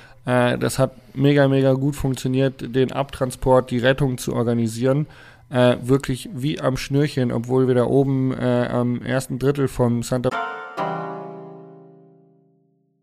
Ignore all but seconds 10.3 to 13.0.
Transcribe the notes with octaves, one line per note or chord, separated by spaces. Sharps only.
A4 A#4 C5 D5 F5 F#5
C#3 E3 G3 G#3 F#4